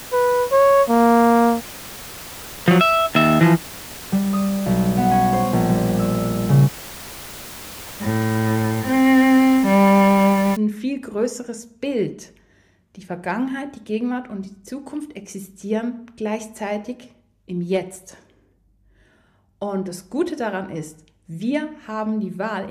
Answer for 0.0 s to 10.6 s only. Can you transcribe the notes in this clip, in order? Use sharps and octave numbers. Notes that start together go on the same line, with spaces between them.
B4
C#5
A#3
F3 F#3
E5
D#2 E5
E3 F3
G3
D#6
B1
B3
C#4
C5
A#1
G3
E6
C#3
A2
C4
G3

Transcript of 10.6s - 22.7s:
ein viel größeres Bild. Die Vergangenheit, die Gegenwart und die Zukunft existieren gleichzeitig im Jetzt. Und das Gute daran ist, wir haben die Wahl.